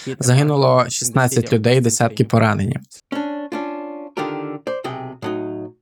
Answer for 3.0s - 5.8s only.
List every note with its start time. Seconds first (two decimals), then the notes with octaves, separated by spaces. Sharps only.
3.12 C#4 D4
3.52 C#4 D4 F4
4.17 D3 D#3 F4 G4 A#4
4.67 C5 D5
4.84 B1 C3 G#4 G5
5.22 A2 F#3 D#4